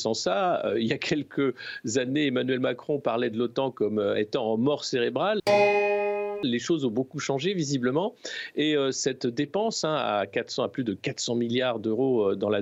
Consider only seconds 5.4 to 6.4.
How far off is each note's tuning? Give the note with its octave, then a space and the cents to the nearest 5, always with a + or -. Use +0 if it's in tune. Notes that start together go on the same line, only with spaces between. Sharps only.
G#3 -30 G#4 +0